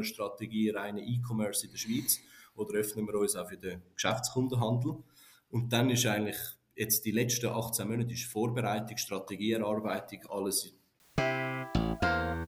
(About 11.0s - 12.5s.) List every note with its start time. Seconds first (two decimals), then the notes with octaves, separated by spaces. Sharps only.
11.18 C3 E4 G4
11.75 A1
12.02 E2 A#3 C5 F5